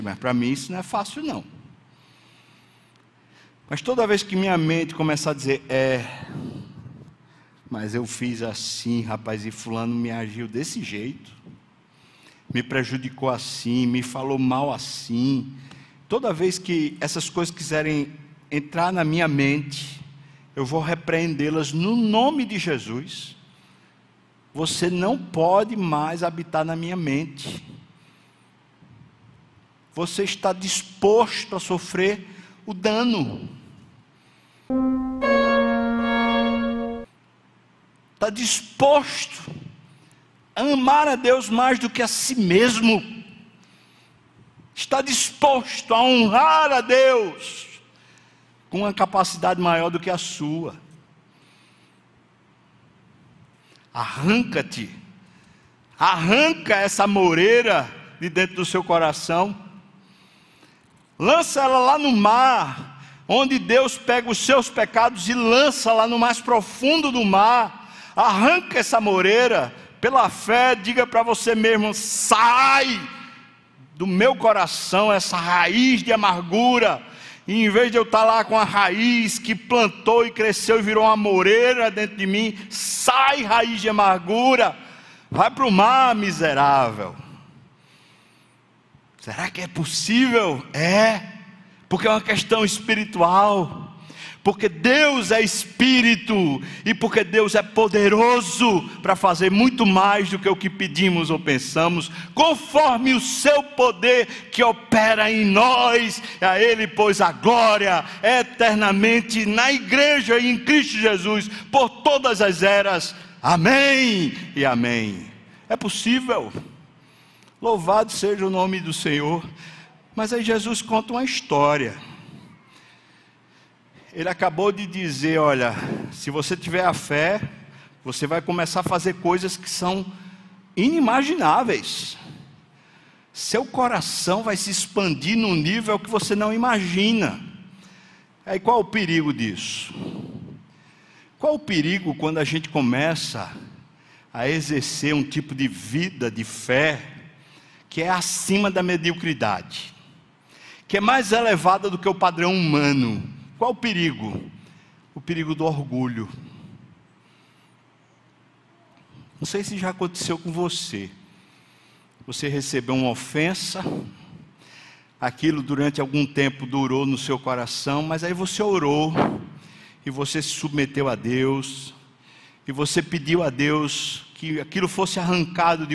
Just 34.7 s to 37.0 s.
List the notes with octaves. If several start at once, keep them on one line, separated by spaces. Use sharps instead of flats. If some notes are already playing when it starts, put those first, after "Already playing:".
Already playing: C4
A#3 C#5
C#5